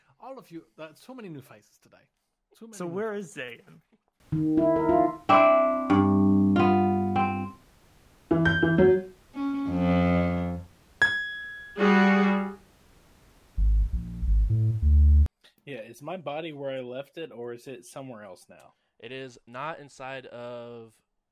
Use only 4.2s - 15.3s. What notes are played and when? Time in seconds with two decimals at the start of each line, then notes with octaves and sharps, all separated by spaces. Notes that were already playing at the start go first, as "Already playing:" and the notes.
4.32 D#3
4.57 E4
4.76 A#4
4.89 F4
5.29 C4 D4 E4 E5
5.90 G2
6.56 B3 F4
7.16 C4
8.31 E3
8.45 G6
8.62 E3
8.78 F#3
9.35 C#4
9.70 F2
11.02 G#6
11.78 G3 F#4 G#4
13.57 G#1
13.93 A#1
14.27 G#1
14.50 A2
14.82 D2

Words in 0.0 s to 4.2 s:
All of you, there's too many new faces today. Too many. So new where is Zayn?